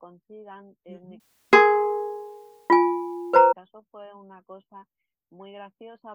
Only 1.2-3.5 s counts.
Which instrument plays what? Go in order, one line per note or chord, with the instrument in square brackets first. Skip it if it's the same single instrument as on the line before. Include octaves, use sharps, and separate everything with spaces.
[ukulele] G#4 [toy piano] A#4 C6
[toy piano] F4 G#5
B4 C5 A#5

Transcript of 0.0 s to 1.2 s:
consigan. En mi